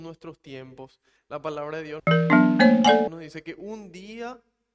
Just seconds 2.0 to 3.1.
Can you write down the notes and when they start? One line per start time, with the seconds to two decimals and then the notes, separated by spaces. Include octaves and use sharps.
2.07 E3 A#4
2.30 F#3 B3 D4
2.59 A3 A#3 C5 C#5
2.84 A4 D5 F#5 G#5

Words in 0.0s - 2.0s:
nuestros tiempos. La palabra de Dios